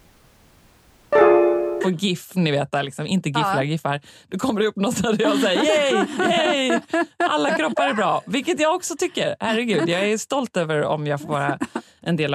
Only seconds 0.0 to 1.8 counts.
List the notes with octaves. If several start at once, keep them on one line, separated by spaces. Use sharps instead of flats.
F4 G#4 A4 D5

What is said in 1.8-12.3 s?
på GIF, ni vet där, liksom, inte gifflar, giffar, då kommer det upp något där jag säger yay, yay, alla kroppar är bra. Vilket jag också tycker. Herregud, jag är stolt över om jag får vara en del